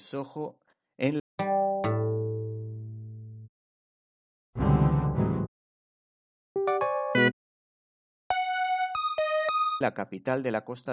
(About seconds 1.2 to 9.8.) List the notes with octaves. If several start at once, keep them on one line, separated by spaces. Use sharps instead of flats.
G3
A2
C#2 B2 D3 E3 G3 C4
G#1 A2 C3 E3 F#3 G#3
G4
D5 F#5 D6
C5 D5 G#5 C#6
B2 G#3 B3 F#4 B4
F#5
D#6
D#5
D#6